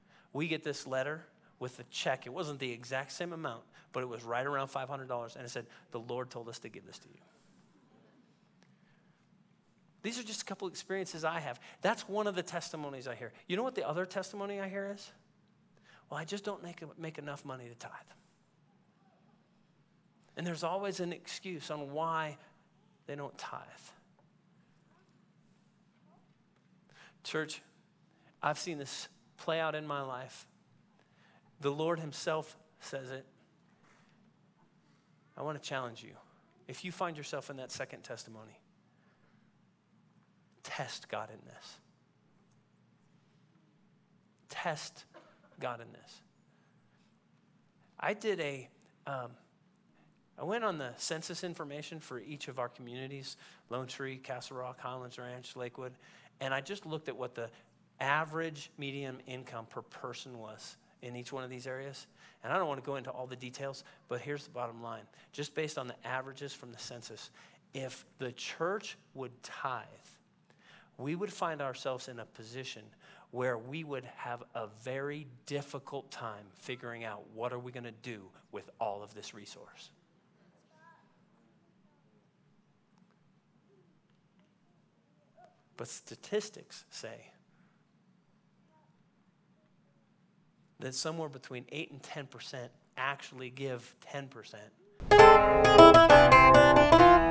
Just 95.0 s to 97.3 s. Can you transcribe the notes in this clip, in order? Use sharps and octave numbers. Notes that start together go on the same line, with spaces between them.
G#4
D3 G#3 C4 A4
G#4
E4
E4
C3 E3 B3 D4
C4
D4
D4
E4
E3 B3 F4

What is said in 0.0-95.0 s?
we get this letter with a check. It wasn't the exact same amount, but it was right around five hundred dollars, and it said, the Lord told us to give this to you. These are just a couple experiences I have. That's one of the testimonies I hear. You know what the other testimony I hear is? Well, I just don't make, make enough money to tithe. And there's always an excuse on why they don't tithe. Church, I've seen this play out in my life. The Lord Himself says it. I want to challenge you. If you find yourself in that second testimony, test God in this. Test God in this. I did a, um, I went on the census information for each of our communities Lone Tree, Castle Rock, Highlands Ranch, Lakewood, and I just looked at what the average median income per person was in each one of these areas. And I don't want to go into all the details, but here's the bottom line. Just based on the averages from the census, if the church would tithe, we would find ourselves in a position where we would have a very difficult time figuring out what are we going to do with all of this resource. But statistics say that somewhere between 8 and 10% actually give 10%,